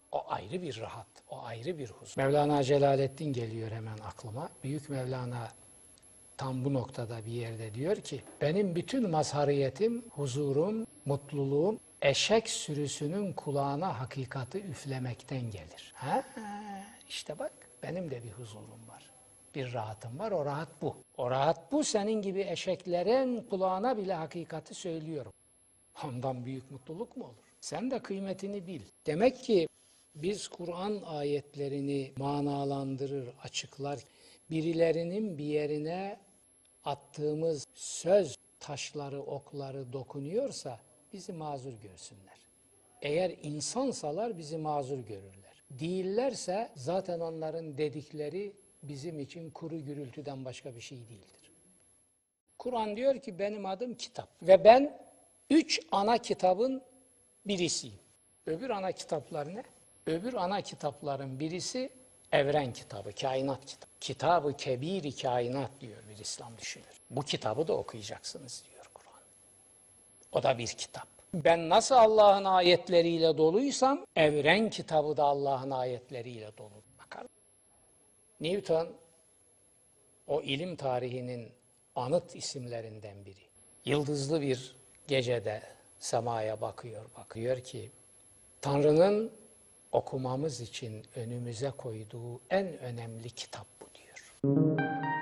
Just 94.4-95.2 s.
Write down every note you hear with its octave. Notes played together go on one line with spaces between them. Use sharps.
C#3
D#3
G5
A#5